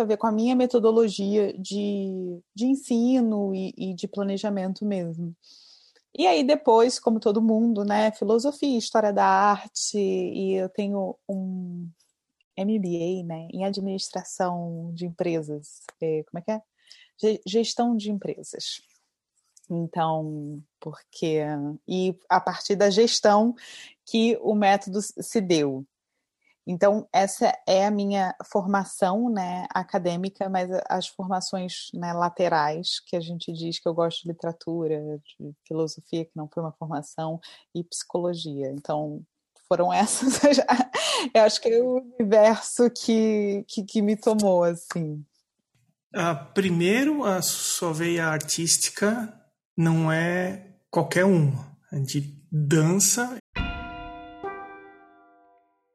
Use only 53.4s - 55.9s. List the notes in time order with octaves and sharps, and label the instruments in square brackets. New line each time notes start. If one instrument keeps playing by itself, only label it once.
[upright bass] C#4 D#4 [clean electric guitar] B4 F5
[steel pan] G4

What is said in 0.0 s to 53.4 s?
a ver com a minha metodologia de, de ensino e, e de planejamento mesmo. E aí depois, como todo mundo, né, filosofia, história da arte, e eu tenho um, MBA, né, em administração de empresas. É, como é que é? Gestão de empresas. Então, porque e a partir da gestão que o método se deu. Então, essa é a minha formação né, acadêmica, mas as formações né, laterais, que a gente diz que eu gosto de literatura, de filosofia, que não foi uma formação, e psicologia. Então, foram essas. Eu acho que é o universo que, que, que me tomou, assim. Ah, primeiro, a sua veia artística não é qualquer uma. É de dança